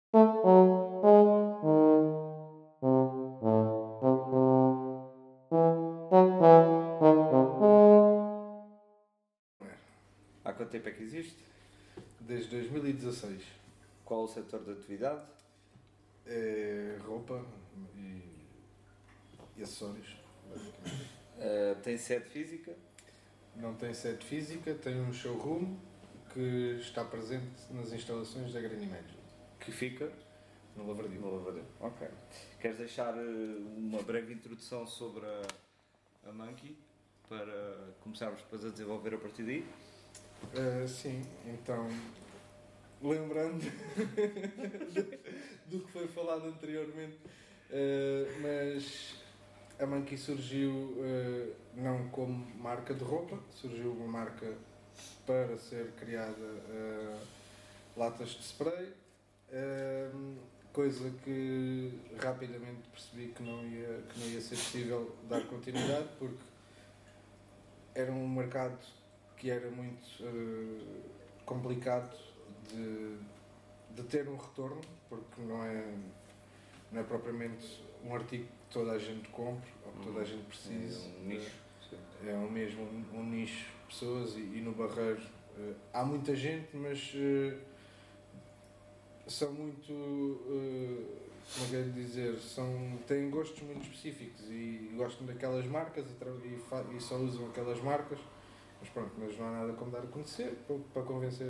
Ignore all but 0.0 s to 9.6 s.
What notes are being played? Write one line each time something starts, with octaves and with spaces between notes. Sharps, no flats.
A3
F#3
G#3
D#3
C3
A2
C3
C3
E3
F#3
E3
D#3
C3
G#3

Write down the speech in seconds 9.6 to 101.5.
Wear. Há quanto tempo é que existe? Desde 2016. Qual o setor de atividade? É roupa e, e acessórios. Uh, tem sede física? Não tem sede física, tem um showroom que está presente nas instalações da Green Imagine, Que fica no Lavradio. no Lavradeiro. Ok. Queres deixar uh, uma breve introdução sobre a, a Monkey para começarmos depois a desenvolver a partir daí? Uh, sim, então, lembrando do que foi falado anteriormente, uh, mas a Monkey surgiu uh, não como marca de roupa, surgiu uma marca para ser criada uh, latas de spray, coisa que rapidamente percebi que não, ia, que não ia ser possível dar continuidade, porque era um mercado que era muito complicado de, de ter um retorno, porque não é, não é propriamente um artigo que toda a gente compra ou que toda a gente precisa. É um nicho. É um mesmo um, um nicho de pessoas e, e no Barreiro eh, há muita gente, mas eh, são muito, eh, como é que é dizer, são, têm gostos muito específicos e gostam daquelas marcas e, e, e só usam aquelas marcas. Mas pronto, mas não há nada como dar a conhecer para, convencer